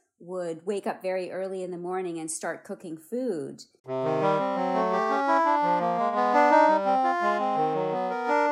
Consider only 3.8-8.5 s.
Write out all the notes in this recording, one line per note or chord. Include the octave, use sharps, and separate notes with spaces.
C3
D#3
G3
C4
F#3
A3
G4
C#4
E4
D4
F3
A#3
G#3
B3
D4
D#4
G3
C4
F4
G#3
C4
D#3
F#3
B3
A#4
D4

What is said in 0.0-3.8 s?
would wake up very early in the morning and start cooking food